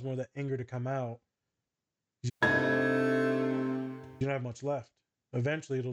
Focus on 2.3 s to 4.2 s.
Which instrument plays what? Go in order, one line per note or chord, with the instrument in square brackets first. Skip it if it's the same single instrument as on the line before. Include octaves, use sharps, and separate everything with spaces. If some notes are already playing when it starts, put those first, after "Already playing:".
[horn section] C3 [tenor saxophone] A3 [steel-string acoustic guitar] D4 D#4 D#5 [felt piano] G#6